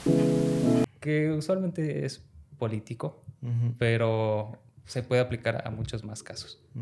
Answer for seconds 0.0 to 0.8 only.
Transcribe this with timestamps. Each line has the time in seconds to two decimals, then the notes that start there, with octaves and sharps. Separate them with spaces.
0.06 C#3 E3 G#3 B3
0.63 B2 A3 C#4 E4 A4